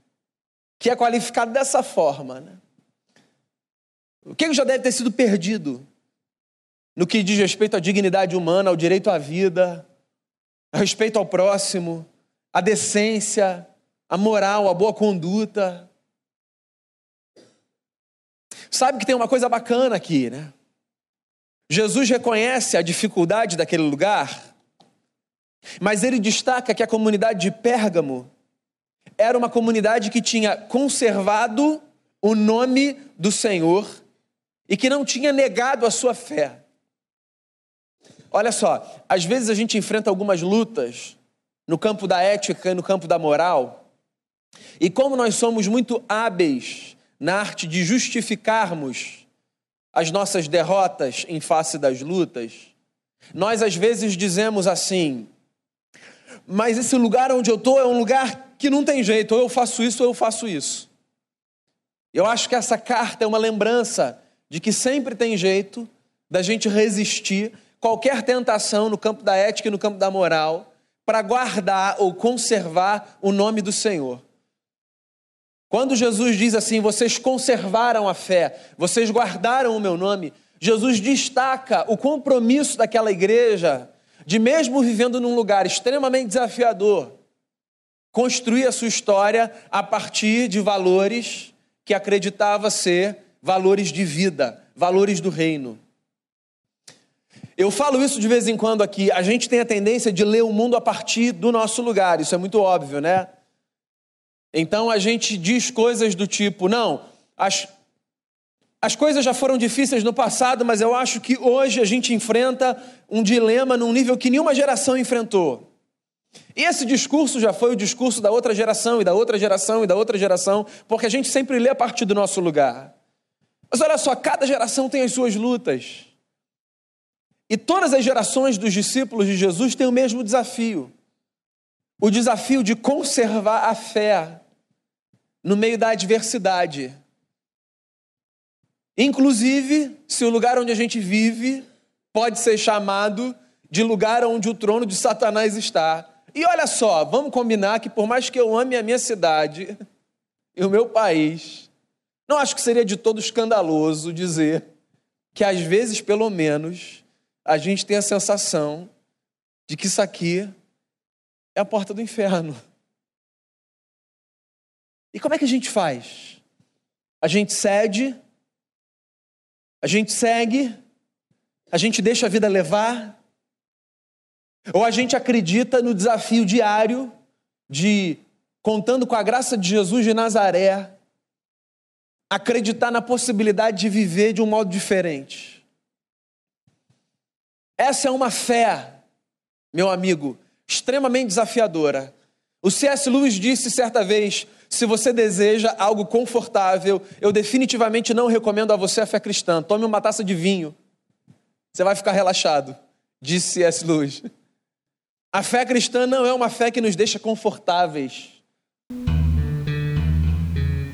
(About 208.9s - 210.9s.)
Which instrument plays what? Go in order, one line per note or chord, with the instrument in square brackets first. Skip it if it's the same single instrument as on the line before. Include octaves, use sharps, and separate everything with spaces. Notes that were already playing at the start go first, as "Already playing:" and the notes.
Already playing: [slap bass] B3
D#2
D3
D3
D#2
E2
C#3